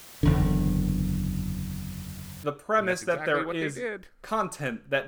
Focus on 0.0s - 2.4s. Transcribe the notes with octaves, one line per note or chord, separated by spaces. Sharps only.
F#1 E2 D3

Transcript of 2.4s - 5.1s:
the premise And that's that there exactly is content that